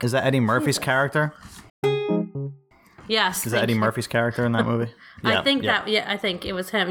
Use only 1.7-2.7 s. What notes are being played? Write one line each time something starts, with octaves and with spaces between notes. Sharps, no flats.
C#3 G#4
F3 G#3 D#4
C#3